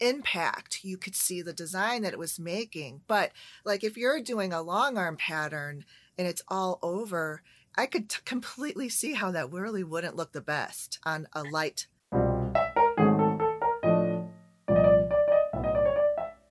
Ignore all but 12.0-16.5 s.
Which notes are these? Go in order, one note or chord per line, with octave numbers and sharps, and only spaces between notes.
C2 B2 G3 C4 F4
E5
A#4
G#2 D#3 F#3 A3 C4 G#4
A4
A4
A#4
A2 F3 A3 D4 D#5
C2 A#2 F3 D5
D#5
D5
D5
D5
D#5
B1 A2 F#3 B3 E5
D#5
D5
C#5
D5
E5